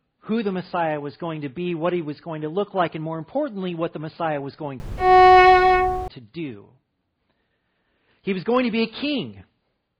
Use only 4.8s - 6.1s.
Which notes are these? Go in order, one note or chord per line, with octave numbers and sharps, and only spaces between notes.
F#4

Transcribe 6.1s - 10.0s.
to do. He was going to be a king.